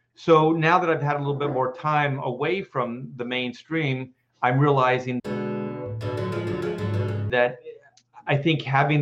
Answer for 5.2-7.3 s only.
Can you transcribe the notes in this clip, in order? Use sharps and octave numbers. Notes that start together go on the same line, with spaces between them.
B2 D3 G#3
A2
B2 D3
D3 F#3
F3 G#3
D3 F#3
F3 G#3
G#2 D3 F#3
B2 D3
C#3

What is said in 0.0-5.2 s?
so now that I've had a little bit more time away from the mainstream, I'm realizing